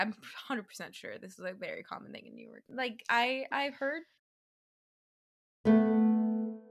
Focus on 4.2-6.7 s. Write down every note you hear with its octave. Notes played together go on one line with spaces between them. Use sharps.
A3 B3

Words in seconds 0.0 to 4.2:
I'm 100 percent sure this is a very common thing in New York. Like I, I've heard